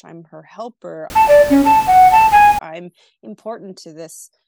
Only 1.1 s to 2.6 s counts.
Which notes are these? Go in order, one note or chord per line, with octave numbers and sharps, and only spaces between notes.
A5
D5
C#4
A5
F#5
A5
G#5